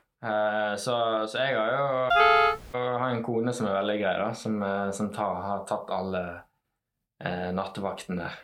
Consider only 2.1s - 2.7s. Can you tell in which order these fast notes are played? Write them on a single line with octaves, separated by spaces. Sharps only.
F5 G#4 A4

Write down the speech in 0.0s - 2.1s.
Eh, så, så jeg har jo